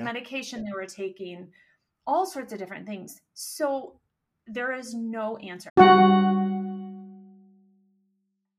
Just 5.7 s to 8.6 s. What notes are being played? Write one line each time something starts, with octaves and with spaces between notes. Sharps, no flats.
G3 D4 F#4 F#5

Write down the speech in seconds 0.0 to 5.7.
medication they were taking, all sorts of different things. So there is no answer.